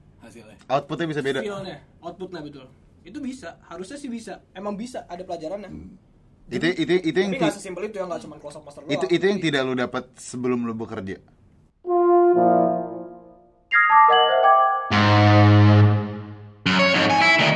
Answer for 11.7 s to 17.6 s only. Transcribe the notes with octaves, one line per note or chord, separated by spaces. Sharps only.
F4
A#2 F3 E4 F4
D#6 F6 G#6 A#6 C7 F7
A5 D6
A#4 D#5 F#5 G#6 F#7
C5 E5
G5 D6 G#6
G#2
F#2
C#5
F2 G#2
G#5
E4
D2 D#3